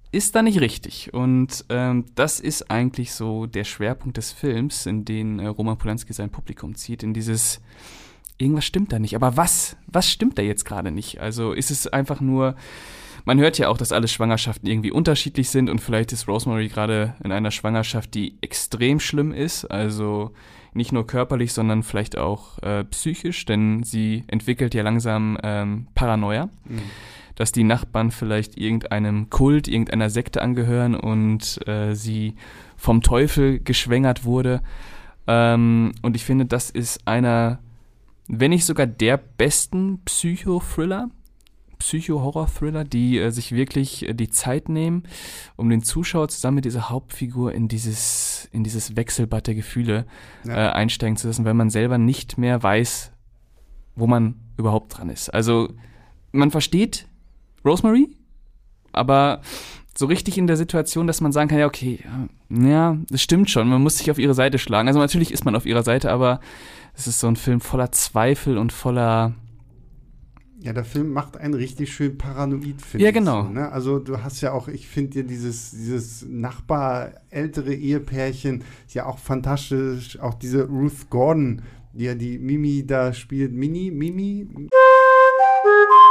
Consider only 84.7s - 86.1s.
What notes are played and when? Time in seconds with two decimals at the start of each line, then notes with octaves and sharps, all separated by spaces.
84.72 C5
85.39 G5
85.64 G#4
85.90 C6